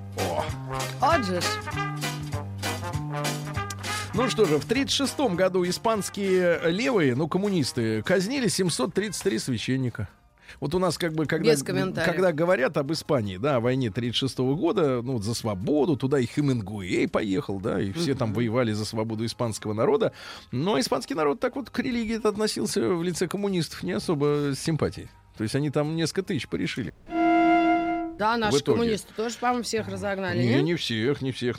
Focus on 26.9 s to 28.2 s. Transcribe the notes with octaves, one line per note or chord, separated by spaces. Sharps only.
E4 F5